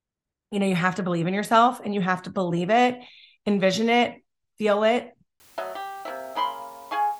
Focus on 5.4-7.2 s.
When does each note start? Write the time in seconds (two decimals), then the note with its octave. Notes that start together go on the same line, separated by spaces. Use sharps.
5.58 F#3 A3 D#5 E5
5.75 G4
6.05 C3 A#3 E5
6.35 C#3 A#3 B5 C6
6.91 G#4 F5 G#5 C#6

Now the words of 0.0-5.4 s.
you know you have to believe in yourself and you have to believe it envision it feel it